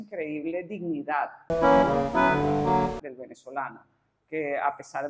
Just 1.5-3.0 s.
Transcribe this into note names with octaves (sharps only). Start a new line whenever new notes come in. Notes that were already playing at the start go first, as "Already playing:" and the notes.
Already playing: E3
A#3 C#4 E4
F#3
G3
C#3 A#3
F#3 B3 C#4 E4 B4
D3
G2
F#3 A#3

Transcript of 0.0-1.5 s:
increíble dignidad